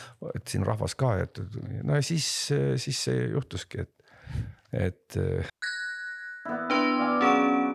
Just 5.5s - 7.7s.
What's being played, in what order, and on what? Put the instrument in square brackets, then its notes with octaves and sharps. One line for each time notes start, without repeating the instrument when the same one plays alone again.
[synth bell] F#6 G#6 A#6
[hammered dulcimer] B3 E4
[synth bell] D4 B4 C6 [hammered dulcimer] E4
[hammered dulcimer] D5 F5 G#5
[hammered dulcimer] F#3 [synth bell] C#4 G#4 D7